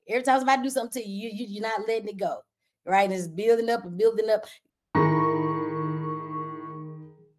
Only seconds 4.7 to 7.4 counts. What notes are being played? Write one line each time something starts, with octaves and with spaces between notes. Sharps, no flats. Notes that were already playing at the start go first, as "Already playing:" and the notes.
A2 D#3 G#4 A#5 B5 C#6 A#6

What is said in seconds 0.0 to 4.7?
Every time somebody do something to you, you, you're not letting it go right? And it's building up and building up,